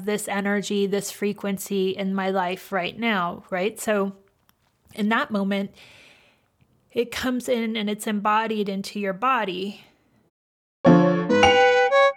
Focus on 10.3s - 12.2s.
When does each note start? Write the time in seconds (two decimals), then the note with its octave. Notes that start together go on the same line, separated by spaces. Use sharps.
10.85 D3 F3 C#5
11.29 G#2 B4
11.43 G5 C#7 F7
11.90 C#5